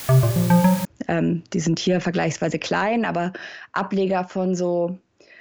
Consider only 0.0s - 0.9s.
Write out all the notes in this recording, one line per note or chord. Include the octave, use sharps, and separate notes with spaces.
C3
A#2
F3
F3
F#3